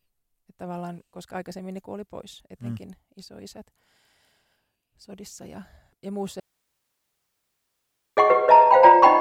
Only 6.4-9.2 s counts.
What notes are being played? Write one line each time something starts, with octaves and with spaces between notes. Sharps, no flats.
G#4 D#5 F#5 C#6
G4 B4
B4 D#5 E5 A5 A#5
C5 F5 G5 B5
F4 D5 G5 A#5
D#4 D#5 F#5 G5 B5 C#6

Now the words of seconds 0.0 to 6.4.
Et tavallaan, koska aikaisemmin ne kuoli pois, etenkin mm. isoisät sodissa ja, ja muussa.